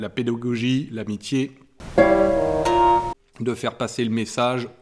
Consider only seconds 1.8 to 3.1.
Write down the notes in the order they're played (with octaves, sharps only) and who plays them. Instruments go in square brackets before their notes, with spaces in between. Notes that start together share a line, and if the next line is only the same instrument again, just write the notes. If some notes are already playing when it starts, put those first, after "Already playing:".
[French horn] G3 [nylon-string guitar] E4 C#5 F5
[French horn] D#3
[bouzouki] A#2 A#4 [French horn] F4